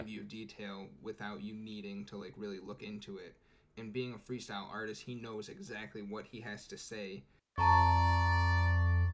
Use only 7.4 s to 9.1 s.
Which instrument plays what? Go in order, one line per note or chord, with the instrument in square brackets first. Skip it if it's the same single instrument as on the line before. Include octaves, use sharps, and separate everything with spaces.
[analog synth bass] F2 [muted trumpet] D5 [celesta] A5 A#5 C#6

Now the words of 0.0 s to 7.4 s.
give you detail without you needing to like really look into it. And being a freestyle artist, he knows exactly what he has to say